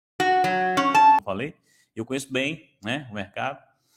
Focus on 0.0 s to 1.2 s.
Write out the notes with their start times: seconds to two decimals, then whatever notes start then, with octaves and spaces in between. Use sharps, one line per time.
0.20 F#4
0.44 F#3
0.77 C#4
0.95 A5